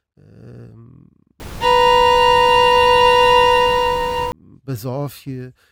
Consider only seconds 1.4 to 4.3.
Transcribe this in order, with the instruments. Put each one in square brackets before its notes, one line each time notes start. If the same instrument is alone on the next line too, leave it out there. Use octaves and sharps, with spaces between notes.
[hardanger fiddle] B4 A#5